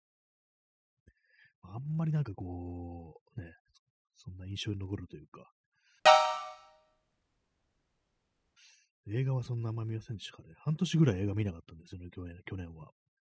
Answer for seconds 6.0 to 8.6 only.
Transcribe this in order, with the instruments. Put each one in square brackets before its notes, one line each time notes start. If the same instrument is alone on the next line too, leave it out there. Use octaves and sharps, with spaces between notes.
[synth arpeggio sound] D#5 F#5 G5 A#5 D6 E6